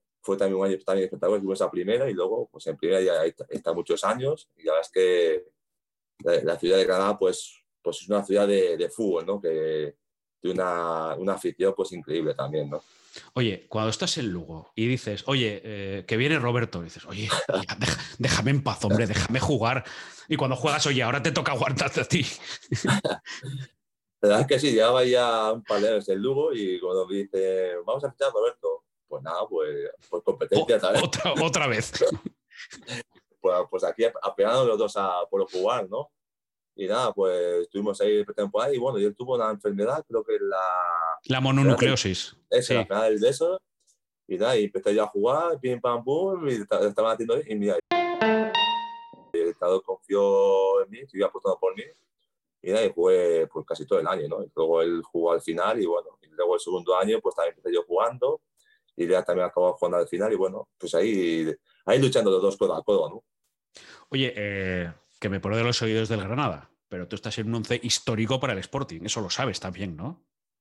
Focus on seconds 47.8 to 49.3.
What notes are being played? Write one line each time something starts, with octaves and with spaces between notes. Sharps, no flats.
F4
A3
A#5